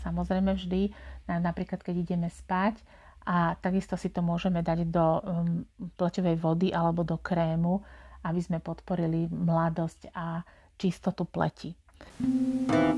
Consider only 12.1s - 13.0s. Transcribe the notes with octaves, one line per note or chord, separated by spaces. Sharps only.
B3 C4
D#2 E3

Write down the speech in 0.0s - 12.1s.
samozrejme vždy, napríklad keď ideme spať a takisto si to môžeme dať do um, pleťovej vody alebo do krému, aby sme podporili mladosť a čistotu pleti.